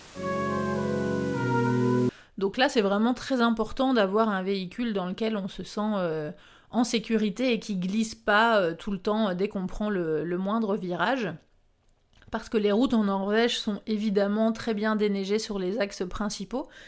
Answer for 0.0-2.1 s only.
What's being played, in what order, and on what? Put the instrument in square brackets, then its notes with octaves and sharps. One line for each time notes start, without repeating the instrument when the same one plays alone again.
[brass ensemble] F#2 C#3 E3 G#3 C#5
C5
B4
B2 G#3 A#4
B4